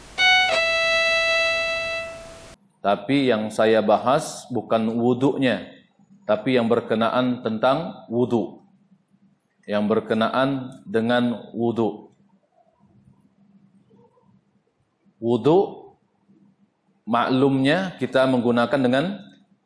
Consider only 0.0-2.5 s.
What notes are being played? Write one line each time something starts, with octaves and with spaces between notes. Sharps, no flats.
F#5
E5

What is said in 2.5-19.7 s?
tapi yang saya bahas bukan wudhunya tapi yang berkenaan tentang wudhu yang berkenaan dengan wudhu wudhu maklumnya kita menggunakan dengan